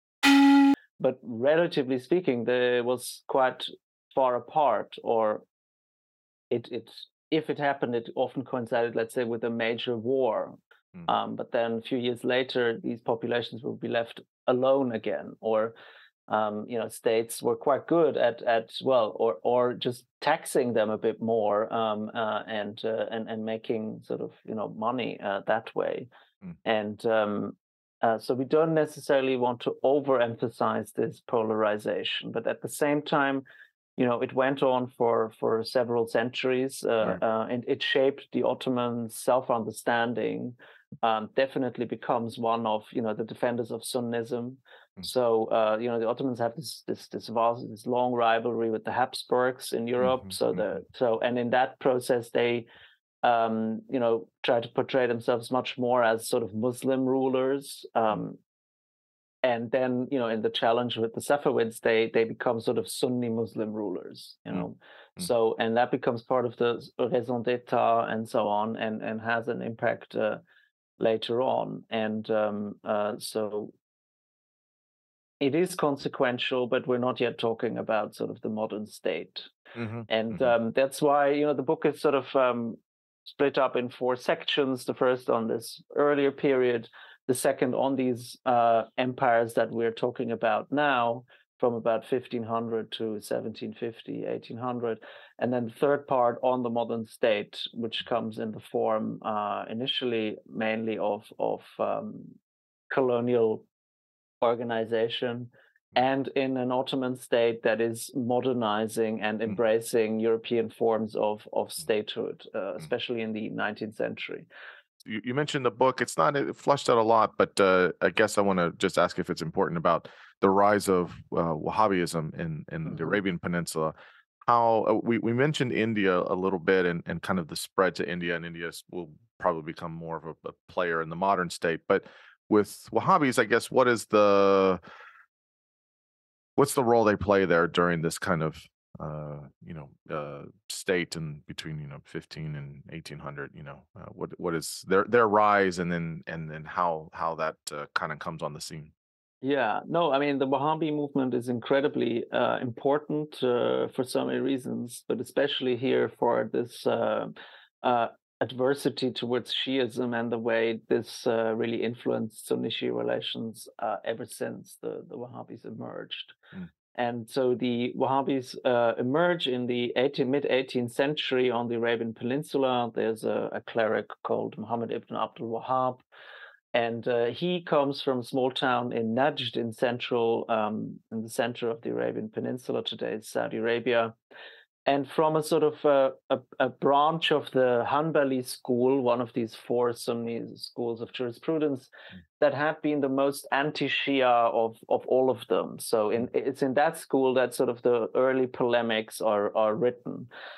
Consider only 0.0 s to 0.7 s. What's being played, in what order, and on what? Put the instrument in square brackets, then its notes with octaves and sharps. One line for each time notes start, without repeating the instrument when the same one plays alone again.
[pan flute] C#4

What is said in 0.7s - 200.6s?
but relatively speaking, there was quite far apart, or it it if it happened, it often coincided, let's say, with a major war. Mm. Um, but then a few years later, these populations will be left alone again, or um, you know, states were quite good at at well, or or just taxing them a bit more um, uh, and uh, and and making sort of you know money uh, that way, mm. and um, uh, so we don't necessarily want to overemphasize this polarization, but at the same time, you know, it went on for for several centuries, uh, right. Uh, and it shaped the Ottoman self-understanding. Um, definitely becomes one of you know the defenders of Sunnism. Mm. So uh, you know the Ottomans have this this this vast this long rivalry with the Habsburgs in Europe. Mm-hmm. So the mm-hmm. so and in that process they um, you know try to portray themselves much more as sort of Muslim rulers. Um, and then you know in the challenge with the Safavids they they become sort of Sunni Muslim rulers. You know, mm-hmm. so and that becomes part of the raison d'etat and so on, and and has an impact. Uh, later on and um, uh, so it is consequential, but we're not yet talking about sort of the modern state. Mm-hmm. And mm-hmm. Um, that's why, you know, the book is sort of um, split up in four sections. The first on this earlier period, the second on these uh, empires that we're talking about now, from about 1500 to 1750, 1800. And then the third part on the modern state, which comes in the form uh, initially mainly of, of um, colonial organization hmm. and in an Ottoman state that is modernizing and hmm. embracing European forms of, of hmm. statehood, uh, especially in the 19th century. You, you, mentioned the book. It's not it flushed out a lot, but uh, I guess I want to just ask if it's important about the rise of uh, Wahhabism in, in mm-hmm. the Arabian Peninsula. How uh, we, we mentioned India a little bit and, and kind of the spread to India, and India will probably become more of a, a player in the modern state. But with Wahhabis, I guess what is the what's the role they play there during this kind of uh, you know uh, state and between you know 15 and 1800 you know uh, what what is their their rise and then and then how how that uh, kind of comes on the scene Yeah, no, I mean, the Wahhabi movement is incredibly uh, important uh, for so many reasons, but especially here for this uh, uh adversity towards Shiism and the way this uh, really influenced Sunni Shia relations uh, ever since the, the Wahhabis emerged. Mm. And so the Wahhabis emerge in the 18, mid 18th century on the Arabian Peninsula. There's a, a cleric called Muhammad ibn Abdul Wahhab and uh, he comes from a small town in Najd in central, um, in the center of the Arabian Peninsula today, Saudi Arabia, and from a sort of uh, a, a, branch of the Hanbali school, one of these four Sunni schools of jurisprudence, mm. that had been the most anti-Shia of of all of them. So in, it's in that school that sort of the early polemics are are written,